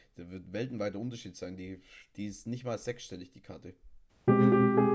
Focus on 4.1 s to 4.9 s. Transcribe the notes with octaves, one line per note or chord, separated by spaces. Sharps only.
B2 G#3 C4 G4
G4
G#4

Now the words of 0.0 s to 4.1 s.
Da wird weltenweiter Unterschied sein. Die, die ist nicht mal sechsstellig, die Karte.